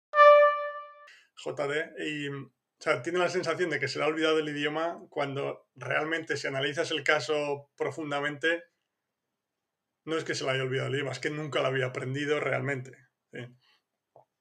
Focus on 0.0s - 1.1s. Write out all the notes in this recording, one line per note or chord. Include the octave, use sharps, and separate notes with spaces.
D5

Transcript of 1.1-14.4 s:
JD. Y, tiene la sensación de que se le ha olvidado el idioma cuando realmente si analizas el caso profundamente, no es que se le haya olvidado el idioma, es que nunca lo había aprendido realmente.